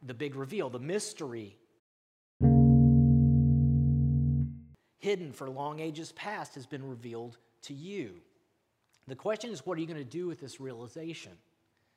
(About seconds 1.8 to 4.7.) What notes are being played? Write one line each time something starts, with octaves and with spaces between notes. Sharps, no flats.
D#2 C#3 A#3